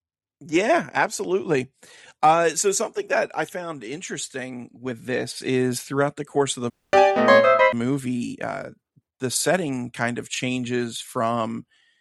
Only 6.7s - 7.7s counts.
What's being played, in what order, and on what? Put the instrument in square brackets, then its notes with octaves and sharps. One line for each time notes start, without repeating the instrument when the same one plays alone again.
[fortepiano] G4 [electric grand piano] D5 G#5
[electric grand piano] A#2 A3 B3 [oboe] D#5
[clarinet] C#5 [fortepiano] C6
[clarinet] C5 [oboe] E5 [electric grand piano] D#6
[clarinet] C5 [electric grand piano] D#5 [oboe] B5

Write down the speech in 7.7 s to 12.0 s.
movie, uh, the setting kind of changes from